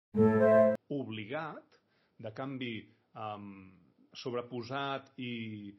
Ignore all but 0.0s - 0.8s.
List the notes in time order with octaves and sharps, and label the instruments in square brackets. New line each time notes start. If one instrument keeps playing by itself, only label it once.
[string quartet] A2 [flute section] A4
[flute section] C5 E5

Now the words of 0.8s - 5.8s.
obligat, de canvi um, sobreposat i,